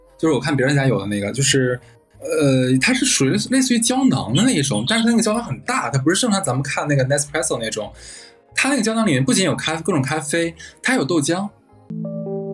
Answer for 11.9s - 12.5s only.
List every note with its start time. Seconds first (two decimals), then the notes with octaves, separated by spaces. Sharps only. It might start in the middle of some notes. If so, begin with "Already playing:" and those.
Already playing: E3 A3
12.05 D5
12.26 G4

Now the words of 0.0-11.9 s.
就是我看别人家有的那个，就是 呃，它是属于类似于胶囊的那一种，但是它那个胶囊很大，它不是正常咱们看那个 Nespresso 那种，它那个胶囊里面不仅有咖各种咖啡，它还有豆浆，